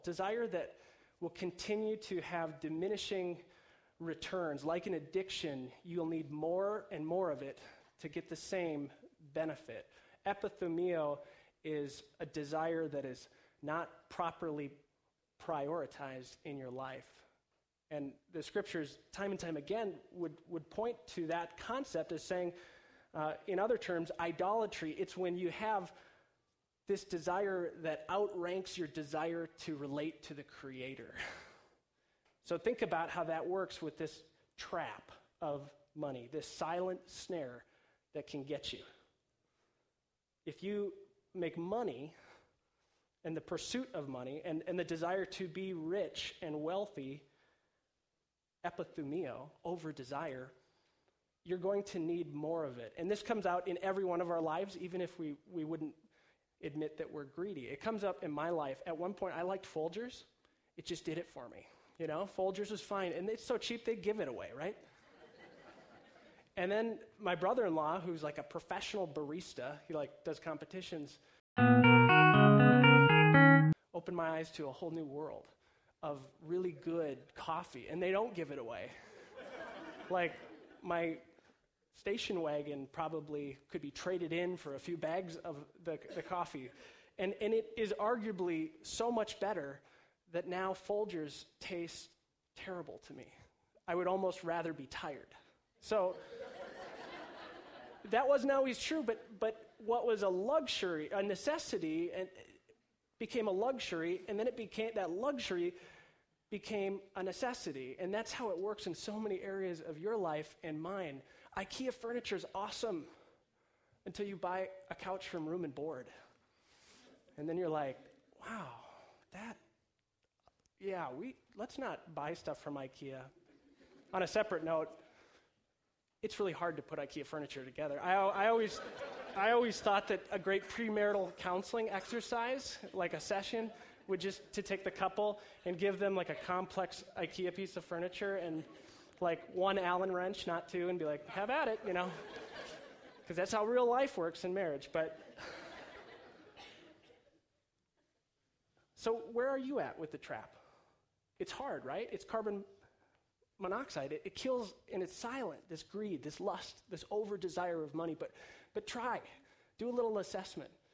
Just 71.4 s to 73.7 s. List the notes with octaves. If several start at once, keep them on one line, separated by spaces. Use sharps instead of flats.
A#2 B3
B2 A#4
D#3 F#4
C#3 G#3
B3
C#3
A#4
D#3 G#4
C#4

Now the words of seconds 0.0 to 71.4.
Desire that will continue to have diminishing returns. Like an addiction, you'll need more and more of it to get the same benefit. Epithumio is a desire that is not properly prioritized in your life. And the scriptures, time and time again, would, would point to that concept as saying, uh, in other terms, idolatry. It's when you have this desire that outranks your desire to relate to the Creator. So think about how that works with this trap of money, this silent snare that can get you. If you make money and the pursuit of money and, and the desire to be rich and wealthy epithumio, over desire, you're going to need more of it. And this comes out in every one of our lives, even if we, we wouldn't admit that we're greedy. It comes up in my life. At one point, I liked Folgers. It just did it for me. You know, Folgers was fine. And it's so cheap, they give it away, right? and then my brother-in-law, who's like a professional barista, he like does competitions,